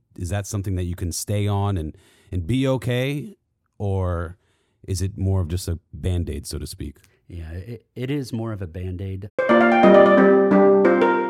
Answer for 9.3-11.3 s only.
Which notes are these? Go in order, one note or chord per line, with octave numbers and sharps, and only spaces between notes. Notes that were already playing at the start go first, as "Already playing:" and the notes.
C5
A#3 F4 D5
F5
G5
G3 C4 F4 D#5
D5
D5
G3 C4 G4
G3 D4 G4
C4 F4 C5
A#4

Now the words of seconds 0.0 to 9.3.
Is that something that you can stay on and and be okay, or is it more of just a band aid, so to speak? Yeah, it, it is more of a band aid.